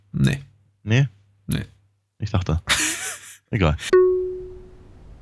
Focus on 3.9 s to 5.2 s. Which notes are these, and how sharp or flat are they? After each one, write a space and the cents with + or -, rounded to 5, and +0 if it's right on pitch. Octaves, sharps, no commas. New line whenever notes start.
F#4 -10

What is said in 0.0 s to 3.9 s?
Nee. Nee? Nee. Ich dachte. Egal.